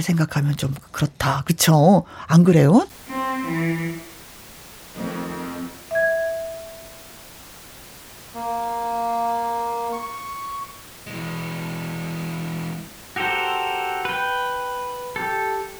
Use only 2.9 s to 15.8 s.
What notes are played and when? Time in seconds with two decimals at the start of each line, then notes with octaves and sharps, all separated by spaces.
3.08 C4
3.45 E3
4.96 F2 D#3 F3 A3 C4 D#5
5.91 E5 G#6
8.35 A#3
9.93 C#6
11.07 E3 G#3
13.16 F#4 G4 A4 A#4 C5
14.05 B4 G5
15.16 G4 A4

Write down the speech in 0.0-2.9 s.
생각하면 좀 그렇다. 그쵸? 안 그래요?